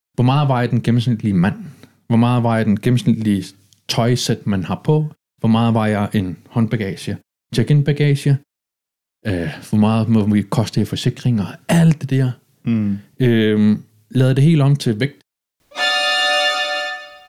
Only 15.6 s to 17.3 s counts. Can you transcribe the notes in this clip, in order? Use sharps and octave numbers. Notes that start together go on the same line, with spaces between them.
D5 F#5 D#6 F6 A6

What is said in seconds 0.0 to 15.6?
hvor meget vejer den gennemsnitlige mand? Hvor meget vejer den gennemsnitlige tøjsæt, man har på? Hvor meget vejer en håndbagage? Check-in bagage? Øh, hvor meget må vi koste i forsikringer? Alt det der. Mm. Øh, lavede det helt om til vægt.